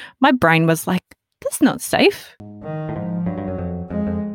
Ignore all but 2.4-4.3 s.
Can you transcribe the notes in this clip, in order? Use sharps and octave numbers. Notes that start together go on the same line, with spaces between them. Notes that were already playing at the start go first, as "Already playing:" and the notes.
Already playing: G#2
D#3
A2
G#2 F3
G2 F#3
G2
F#2
F2
F2 G#3
F2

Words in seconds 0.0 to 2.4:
My brain was like, that's not safe.